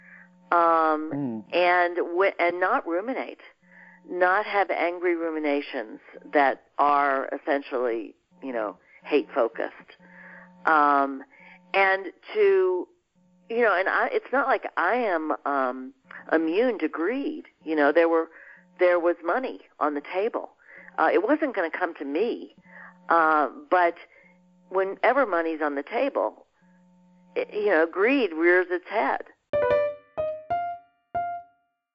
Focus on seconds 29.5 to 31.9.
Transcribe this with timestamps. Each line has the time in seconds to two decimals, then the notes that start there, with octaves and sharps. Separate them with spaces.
29.53 D5
29.62 B4
29.70 D5
30.18 D#5
30.50 F5
31.15 F5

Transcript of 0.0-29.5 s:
um, Mm. and w- and not ruminate, not have angry ruminations that are essentially, you know, hate focused, um, and to, you know, and I, it's not like I am um, immune to greed. You know, there were there was money on the table. Uh, it wasn't going to come to me, uh, but whenever money's on the table, you know, greed rears its head.